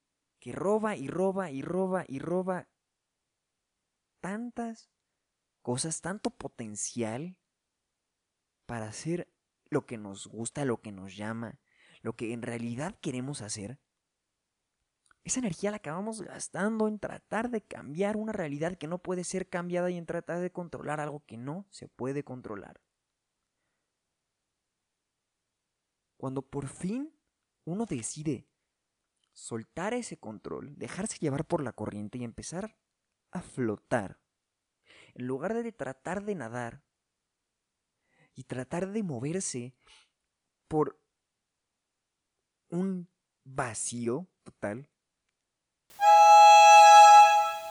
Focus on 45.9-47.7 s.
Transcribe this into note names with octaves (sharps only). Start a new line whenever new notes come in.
E5 G#5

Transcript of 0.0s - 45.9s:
que roba y roba y roba y roba tantas cosas, tanto potencial para hacer lo que nos gusta, lo que nos llama, lo que en realidad queremos hacer, esa energía la acabamos gastando en tratar de cambiar una realidad que no puede ser cambiada y en tratar de controlar algo que no se puede controlar. Cuando por fin uno decide soltar ese control, dejarse llevar por la corriente y empezar a flotar, en lugar de tratar de nadar y tratar de moverse por un vacío total.